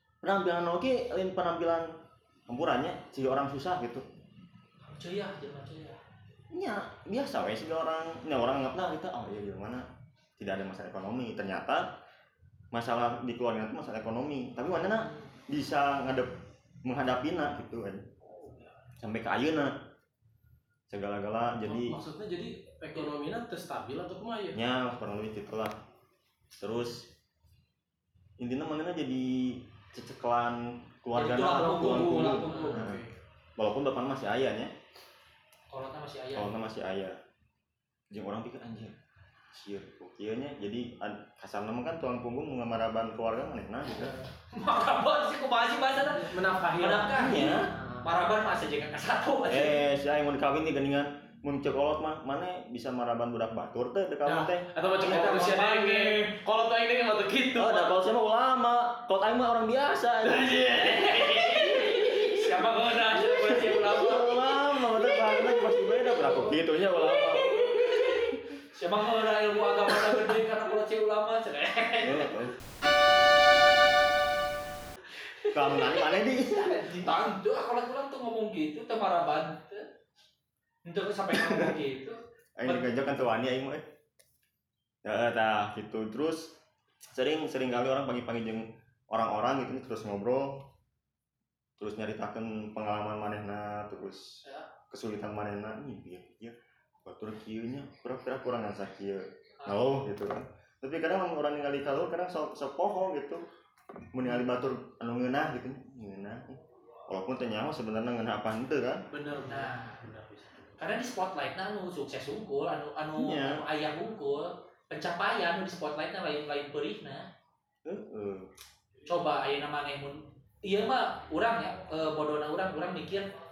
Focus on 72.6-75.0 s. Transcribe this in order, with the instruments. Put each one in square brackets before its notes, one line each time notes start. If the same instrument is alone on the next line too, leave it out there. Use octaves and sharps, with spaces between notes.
[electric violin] D5 F#5